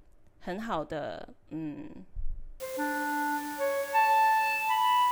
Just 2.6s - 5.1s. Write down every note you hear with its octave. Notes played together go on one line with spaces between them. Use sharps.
C5
D4
C#5
A5
B5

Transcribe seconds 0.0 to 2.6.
很好的嗯